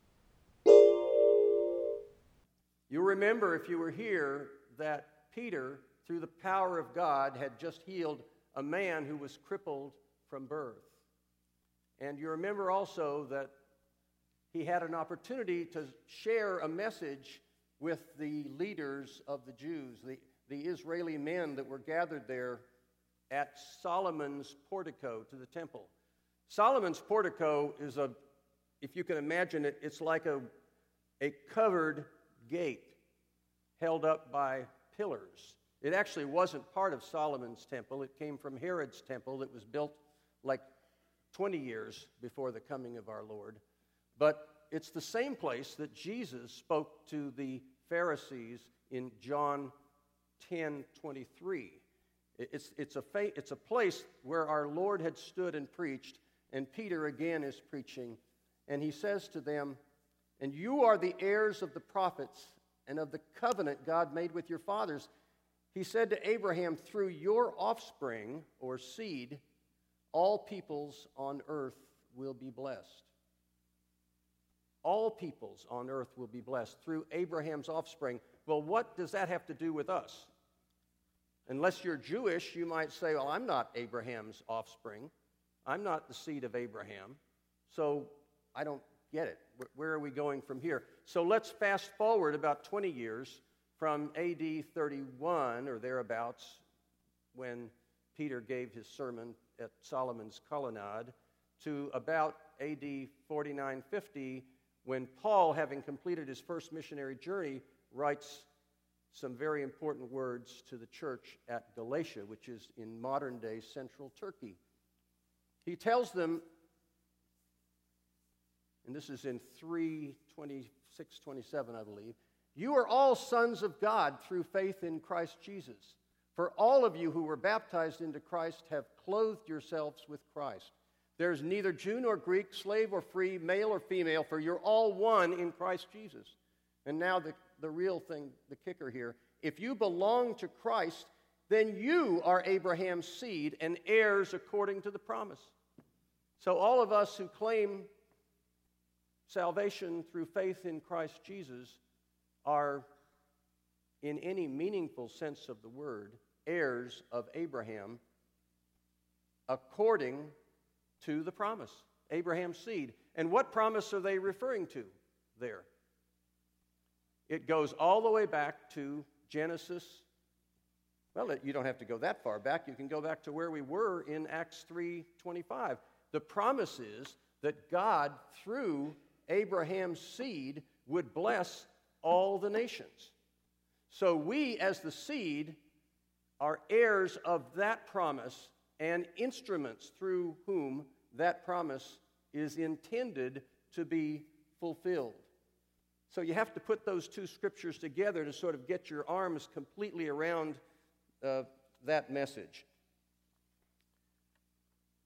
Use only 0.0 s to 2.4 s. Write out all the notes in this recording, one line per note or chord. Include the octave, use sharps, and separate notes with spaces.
F4 G#4 A#4 C5 D5